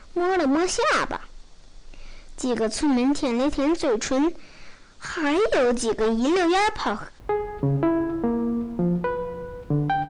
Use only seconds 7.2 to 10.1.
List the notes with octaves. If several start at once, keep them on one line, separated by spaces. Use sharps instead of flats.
G#4
C#3
E4
A#3
F3
B4
D3
G5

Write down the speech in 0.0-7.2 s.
摸了摸下巴。几个村民舔了舔嘴唇，还有几个一溜烟跑